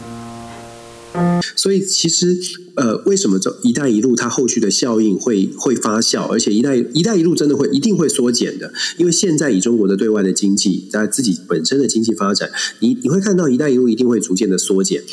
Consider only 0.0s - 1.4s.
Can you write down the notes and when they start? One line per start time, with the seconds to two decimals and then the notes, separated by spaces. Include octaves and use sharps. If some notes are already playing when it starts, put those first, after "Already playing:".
Already playing: A#2
1.15 F3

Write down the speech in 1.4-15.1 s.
所以其实。呃，为什么这“一带一路”它后续的效应会会发酵，而且“一带一带一路”真的会一定会缩减的？因为现在以中国的对外的经济，在自己本身的经济发展，你你会看到“一带一路”一定会逐渐的缩减。